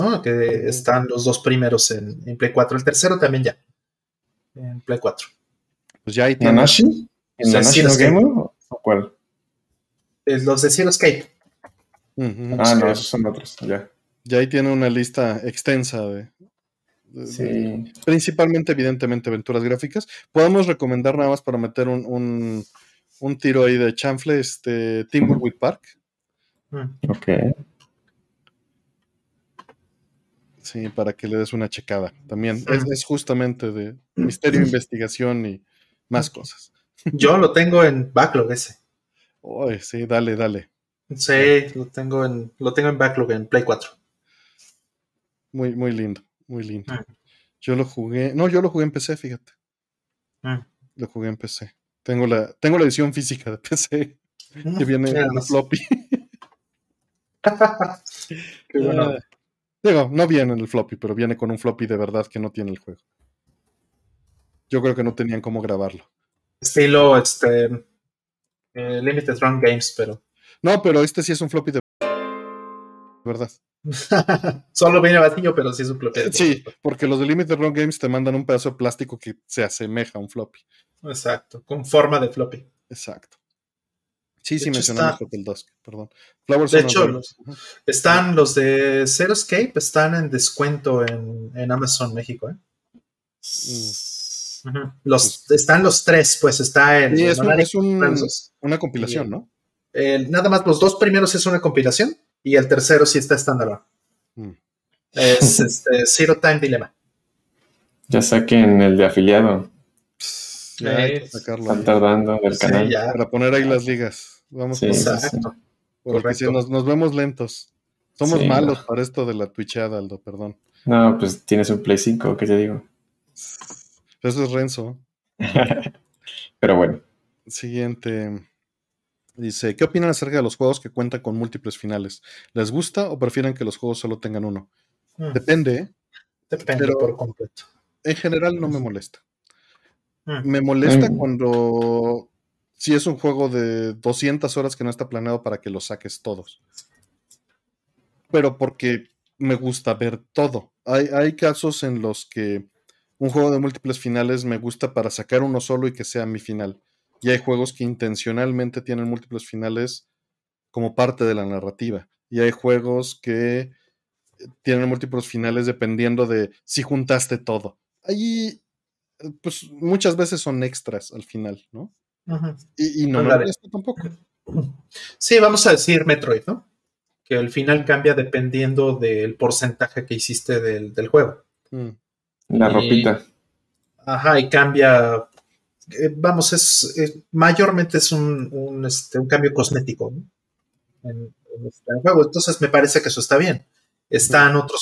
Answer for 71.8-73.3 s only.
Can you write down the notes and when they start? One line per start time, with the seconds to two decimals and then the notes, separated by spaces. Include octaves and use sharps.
72.01 G#3 C4 F4 A4 C5 D5